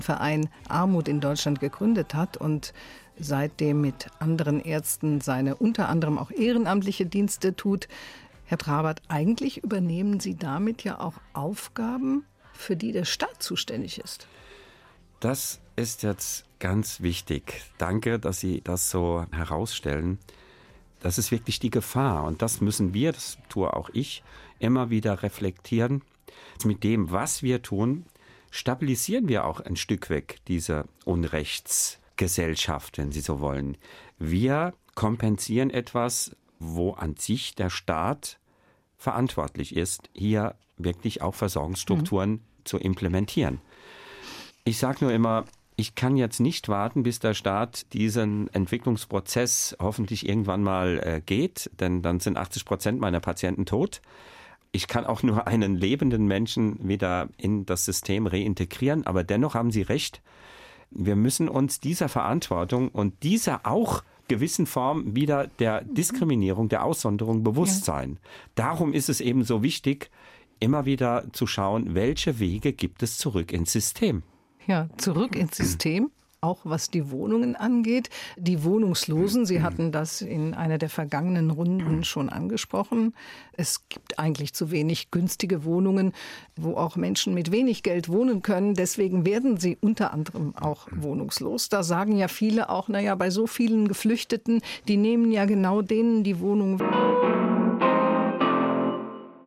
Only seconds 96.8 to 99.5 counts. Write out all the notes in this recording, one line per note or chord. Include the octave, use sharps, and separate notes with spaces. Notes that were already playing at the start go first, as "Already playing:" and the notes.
Already playing: G#2 D#3 F#3 A#3 D#4
B4
A#2 F#3 A3
A2 F3 G#3 C4 D#4 C5
C3 F3 A3 D4 D5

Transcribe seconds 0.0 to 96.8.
Verein Armut in Deutschland gegründet hat und seitdem mit anderen Ärzten seine unter anderem auch ehrenamtliche Dienste tut. Herr Trabert, eigentlich übernehmen Sie damit ja auch Aufgaben, für die der Staat zuständig ist. Das ist jetzt ganz wichtig. Danke, dass Sie das so herausstellen. Das ist wirklich die Gefahr und das müssen wir, das tue auch ich, immer wieder reflektieren. Mit dem, was wir tun, stabilisieren wir auch ein Stück weg diese Unrechts Gesellschaft, wenn Sie so wollen. Wir kompensieren etwas, wo an sich der Staat verantwortlich ist, hier wirklich auch Versorgungsstrukturen mhm. zu implementieren. Ich sage nur immer, ich kann jetzt nicht warten, bis der Staat diesen Entwicklungsprozess hoffentlich irgendwann mal äh, geht, denn dann sind 80 Prozent meiner Patienten tot. Ich kann auch nur einen lebenden Menschen wieder in das System reintegrieren, aber dennoch haben Sie recht, wir müssen uns dieser Verantwortung und dieser auch gewissen Form wieder der Diskriminierung, der Aussonderung bewusst sein. Darum ist es eben so wichtig, immer wieder zu schauen, welche Wege gibt es zurück ins System. Ja, zurück ins System auch was die Wohnungen angeht. Die Wohnungslosen, Sie hatten das in einer der vergangenen Runden schon angesprochen. Es gibt eigentlich zu wenig günstige Wohnungen, wo auch Menschen mit wenig Geld wohnen können. Deswegen werden sie unter anderem auch wohnungslos. Da sagen ja viele auch, naja, bei so vielen Geflüchteten, die nehmen ja genau denen die Wohnung